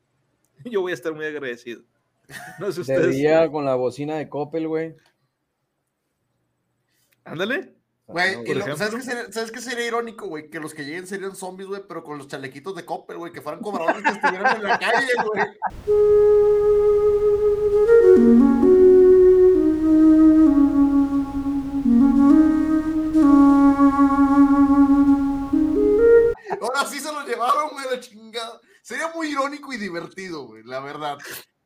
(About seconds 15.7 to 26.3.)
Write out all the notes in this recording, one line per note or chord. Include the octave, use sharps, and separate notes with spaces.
G#4
G#4
A#4
F#4
A#3
C#4
F#4
D#4
C#4
A#3
C#4
C#4
D#4
D#4
C#4
C#4
D#4
G#4
A#4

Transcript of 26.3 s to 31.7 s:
Ahora sí se los llevaron, güey, la chingada. Sería muy irónico y divertido, güey, la verdad.